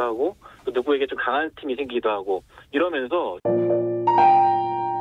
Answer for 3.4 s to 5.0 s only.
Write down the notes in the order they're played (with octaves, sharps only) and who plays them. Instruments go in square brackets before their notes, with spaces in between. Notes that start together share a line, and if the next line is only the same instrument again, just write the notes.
[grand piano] A#2 F3 D5
D5
A#5
G5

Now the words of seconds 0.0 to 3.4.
하고 또 누구에게 좀 강한 팀이 생기기도 하고 이러면서